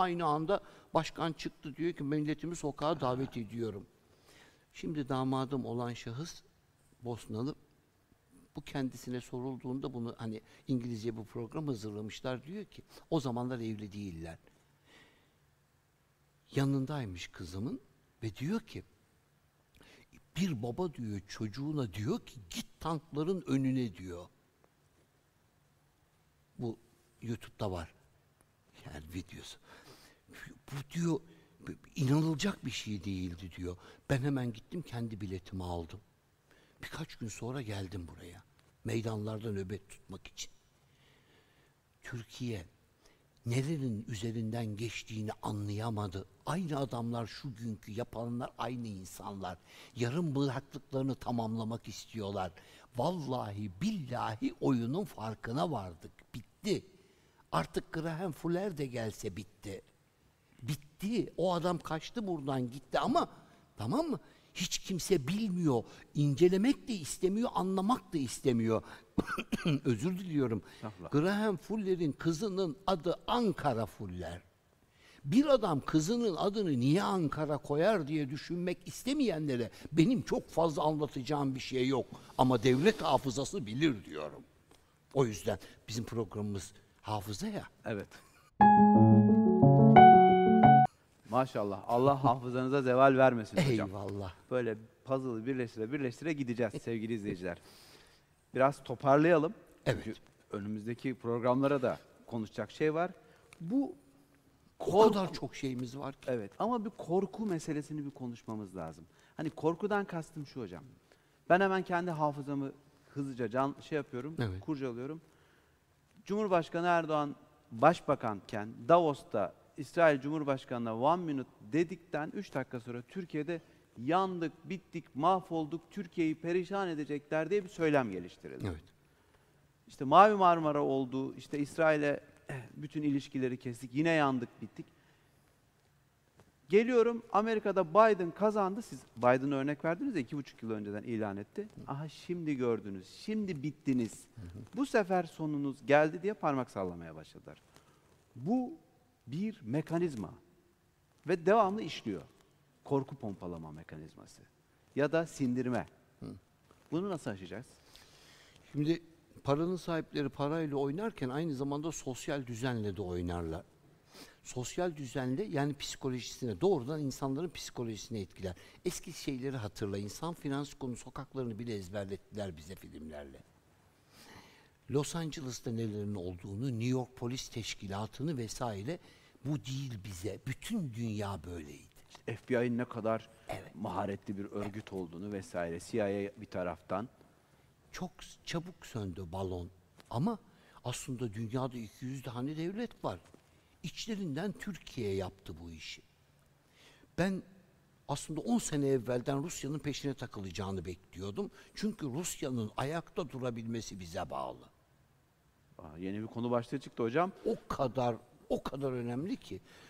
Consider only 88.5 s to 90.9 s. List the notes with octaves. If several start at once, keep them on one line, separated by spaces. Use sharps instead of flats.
G#3 G#5
G#3
A2
G#3
A3
F#3
C#3
A3
F#3 F#5
F#3
F#3
A3
C#3 F#5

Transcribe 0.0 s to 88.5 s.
Aynı anda başkan çıktı diyor ki milletimi sokağa davet ediyorum. Şimdi damadım olan şahıs Bosnalı. Bu kendisine sorulduğunda bunu hani İngilizce bu program hazırlamışlar diyor ki o zamanlar evli değiller. Yanındaymış kızımın ve diyor ki bir baba diyor çocuğuna diyor ki git tankların önüne diyor. Bu YouTube'da var. Yani videosu. Bu diyor inanılacak bir şey değildi diyor. Ben hemen gittim kendi biletimi aldım. Birkaç gün sonra geldim buraya. Meydanlarda nöbet tutmak için. Türkiye nerenin üzerinden geçtiğini anlayamadı. Aynı adamlar şu günkü yapanlar aynı insanlar. Yarım bıraktıklarını tamamlamak istiyorlar. Vallahi billahi oyunun farkına vardık. Bitti. Artık Graham Fuller de gelse bitti. Bitti. O adam kaçtı buradan gitti ama tamam mı? Hiç kimse bilmiyor. İncelemek de istemiyor, anlamak da istemiyor. Özür diliyorum. Estağfurullah. Graham Fuller'in kızının adı Ankara Fuller. Bir adam kızının adını niye Ankara koyar diye düşünmek istemeyenlere benim çok fazla anlatacağım bir şey yok. Ama devlet hafızası bilir diyorum. O yüzden bizim programımız hafıza ya. Evet.